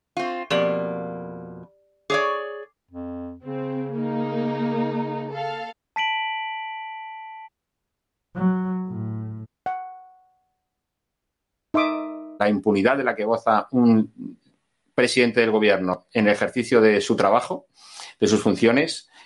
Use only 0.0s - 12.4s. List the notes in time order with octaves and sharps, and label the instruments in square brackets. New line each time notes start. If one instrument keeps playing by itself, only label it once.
[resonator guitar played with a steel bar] C4 F4
[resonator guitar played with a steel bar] F2 B2 A#3 [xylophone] G4 D5 F#7
[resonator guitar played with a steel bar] G#4 C#5 D5 [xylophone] D6
[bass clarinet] F2
[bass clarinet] C#3 [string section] C4
[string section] A#3 D#4
A4 F5
[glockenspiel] A5 B6 D7 F#7
[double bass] F#3
A2
[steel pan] F#5
D#4 E5 C6 D6 D#6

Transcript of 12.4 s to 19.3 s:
impunidad de la que goza un presidente del gobierno en el ejercicio de su trabajo, de sus funciones,